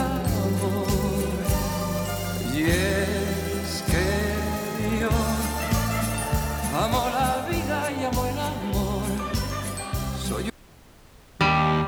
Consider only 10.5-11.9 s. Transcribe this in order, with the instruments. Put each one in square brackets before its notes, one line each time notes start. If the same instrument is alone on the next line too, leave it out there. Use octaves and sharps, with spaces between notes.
[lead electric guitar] D#2 [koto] G3